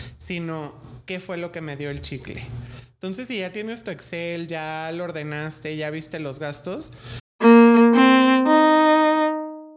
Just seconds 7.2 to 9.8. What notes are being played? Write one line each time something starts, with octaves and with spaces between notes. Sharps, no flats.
A#3
C4
D#4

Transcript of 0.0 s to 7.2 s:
sino qué fue lo que me dio el chicle. Entonces, si ya tienes tu Excel, ya lo ordenaste, ya viste los gastos,